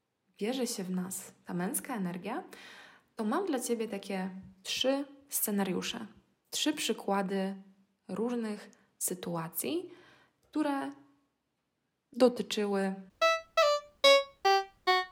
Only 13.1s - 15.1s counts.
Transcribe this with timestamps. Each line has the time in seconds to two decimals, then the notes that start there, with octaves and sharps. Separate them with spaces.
13.22 E5
13.57 E5
13.63 D5
14.04 C#5
14.45 G4
14.87 F#4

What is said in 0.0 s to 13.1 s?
bierze się w nas ta męska energia, to mam dla Ciebie takie trzy scenariusze, trzy przykłady różnych sytuacji, które dotyczyły